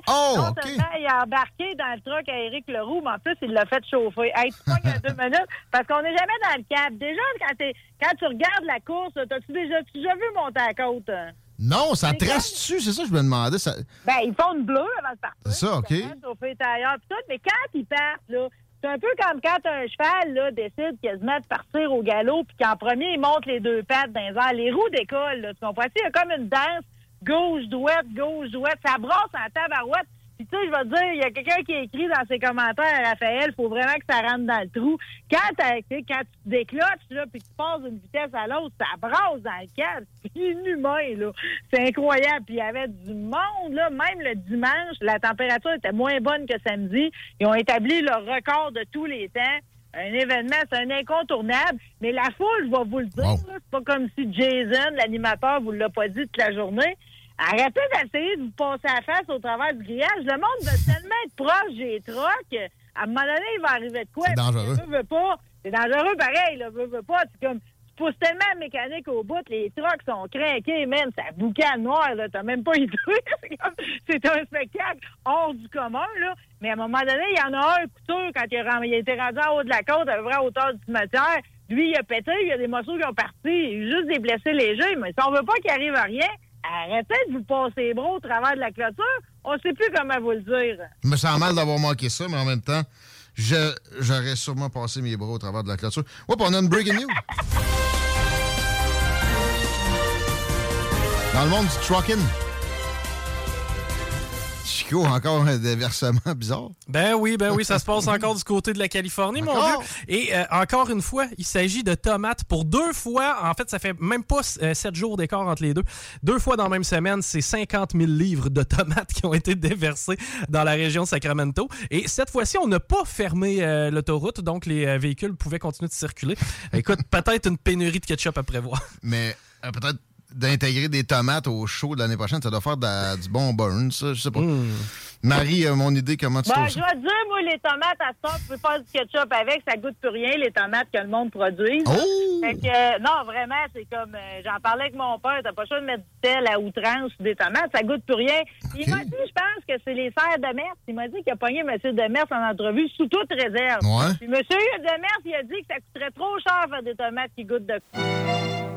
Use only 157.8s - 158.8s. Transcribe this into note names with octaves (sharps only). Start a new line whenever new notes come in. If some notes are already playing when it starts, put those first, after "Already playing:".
A2 E3 G3 F#5
F5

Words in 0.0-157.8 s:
Oh, non ok. seulement il a embarqué dans le truck à Éric Leroux, mais en plus, il l'a fait chauffer. Hey, tu pognes deux minutes, parce qu'on n'est jamais dans le cap. Déjà, quand, tu regardes la course, t'as-tu déjà, déjà vu monter à la côte? Non, ça C'est trace dessus, c'est ça que je me demandais. Ça... Ben, ils font une bleue avant de partir. C'est ça, OK. Tout, mais quand ils partent, là, c'est un peu comme quand un cheval là, décide quasiment de partir au galop, puis qu'en premier, il monte les deux pattes dans les airs. Les roues décollent, là, tu comprends? Il y a comme une danse gauche-droite, gauche-droite. Ça brasse en tabarouette. Puis tu sais, je vais te dire, il y a quelqu'un qui a écrit dans ses commentaires à Raphaël, faut vraiment que ça rentre dans le trou. Quand, t'as- tu sais, quand tu décloches, là, puis tu passes d'une vitesse à l'autre, ça brasse dans le cadre. C'est inhumain, là. C'est incroyable. Puis il y avait du monde, là. Même le dimanche, la température était moins bonne que samedi. Ils ont établi le record de tous les temps. un événement, c'est un incontournable. Mais la foule, je vais vous le dire, là, c'est pas comme si Jason, l'animateur, vous l'a pas dit toute la journée. Arrêtez d'essayer de vous passer à la face au travers du grillage. Le monde va tellement être proche des trocs. À un moment donné, il va arriver de quoi? C'est dangereux. Veut, veut pas. C'est dangereux pareil, là. Veut, veut pas. C'est comme, tu pousses tellement la mécanique au bout, les trucks sont craqués, man. Ça boucane noir, là. T'as même pas idée. C'est comme- c'est un spectacle hors du commun, là. Mais à un moment donné, il y en a un couteau quand il, ren- il a été rendu en haut de la côte, à près à hauteur du cimetière. Lui, il a pété, il y a des morceaux qui ont parti. Il y a juste des blessés légers. Mais si on veut pas qu'il arrive à rien, arrêtez de vous passer les bras au travers de la clôture. On sait plus comment vous le dire. Je me sens mal d'avoir manqué ça, mais en même temps, j'aurais sûrement passé mes bras au travers de la clôture. Oups, on a une breaking news. Dans le monde du trucking. Chico, encore un déversement bizarre. Ben oui, ben oui, ça se passe encore du côté de la Californie, mon vieux. Et euh, encore une fois, il s'agit de tomates pour deux fois. En fait, ça fait même pas euh, sept jours d'écart entre les deux. Deux fois dans la même semaine, c'est 50 000 livres de tomates qui ont été déversés dans la région de Sacramento. Et cette fois-ci, on n'a pas fermé euh, l'autoroute, donc les véhicules pouvaient continuer de circuler. Écoute, peut-être une pénurie de ketchup à prévoir. Mais peut-être d'intégrer des tomates au show de l'année prochaine, ça doit faire de du bon burn, ça, je sais pas. Marie, euh, mon idée, comment tu Ben, trouves je vais dire, moi, les tomates à ça, tu peux faire du ketchup avec, ça goûte plus rien, les tomates que le monde produit. Oh! Fait que, euh, non, vraiment, c'est comme, euh, j'en parlais avec mon père, t'as pas le choix de mettre du sel à outrance sur des tomates, ça goûte plus rien. Il m'a dit, je pense que c'est les serres de Merce. Il m'a dit qu'il a pogné M. Demers en entrevue sous toute réserve. Ouais. Puis M. Demers, il a dit que ça coûterait trop cher faire des tomates qui goûtent de